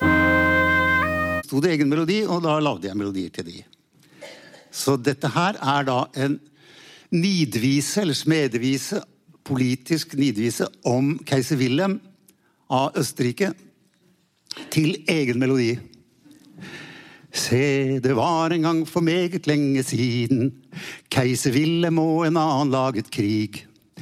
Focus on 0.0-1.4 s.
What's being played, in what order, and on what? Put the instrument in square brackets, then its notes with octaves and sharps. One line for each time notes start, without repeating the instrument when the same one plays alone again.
[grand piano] F2 D#3 C4 D#4 [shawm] C5
[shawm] D#5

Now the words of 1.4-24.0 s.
sto det egen melodi, og da lagde jeg melodier til de. Så dette her er da en nidvise, eller smedevise, politisk nidvise om keiser Wilhelm av Østerrike til egen melodi. Se, det var en gang for meget lenge siden, keiser Wilhelm og en annen laget krig.